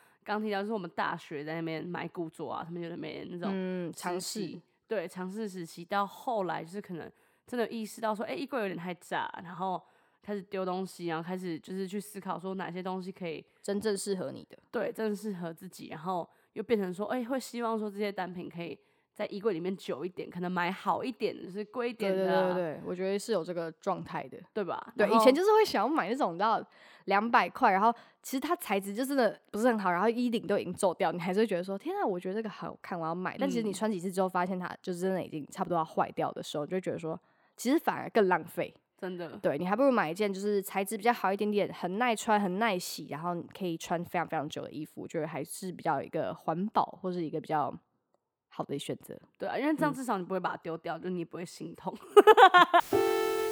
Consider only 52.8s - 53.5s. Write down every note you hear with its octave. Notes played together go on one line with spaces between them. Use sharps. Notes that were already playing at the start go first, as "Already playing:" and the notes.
F4 G4 A4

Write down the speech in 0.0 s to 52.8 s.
刚提到，就是我们大学在那边买古着啊，他们有的没那种尝试，对尝试时期，到后来就是可能真的意识到说，哎，衣柜有点太炸，然后开始丢东西，然后开始就是去思考说哪些东西可以真正适合你的，对，真正适合自己，然后又变成说，哎，会希望说这些单品可以。在衣柜里面久一点，可能买好一点，就是贵一点的啊、对对，我觉得是有这个状态的。对吧？对，以前就是会想要买那种你知道两百块，然后其实它材质就真的不是很好，然后衣领都已经皱掉，你还是会觉得说天啊，我觉得这个好看，我要买。但其实你嗯穿几次之后，发现它就真的已经差不多要坏掉的时候，就会觉得说，其实反而更浪费。真的对你还不如买一件就是材质比较好一点点，很耐穿、很耐洗，然后你可以穿非常非常久的衣服，我觉得还是比较一个环保或是一个比较好的选择。对啊，因为这样嗯至少你不会把它丢掉，就你也不会心痛。